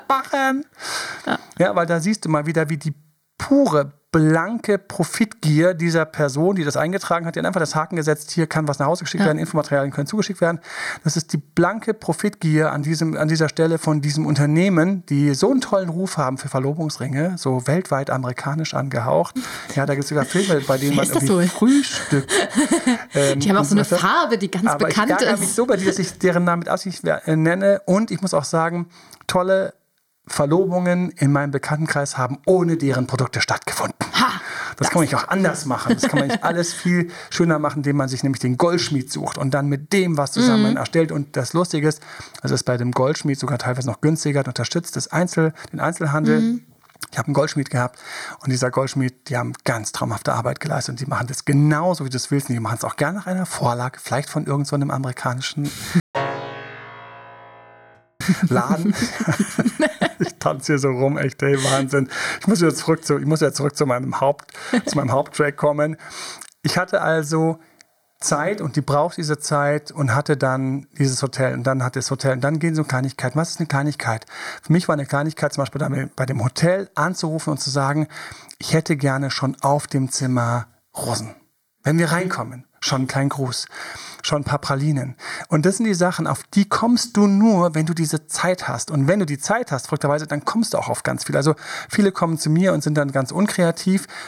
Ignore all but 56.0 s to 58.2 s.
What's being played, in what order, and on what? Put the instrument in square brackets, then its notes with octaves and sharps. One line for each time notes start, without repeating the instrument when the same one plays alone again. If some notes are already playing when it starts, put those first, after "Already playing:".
[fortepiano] A#1 C#3 C#5 A#5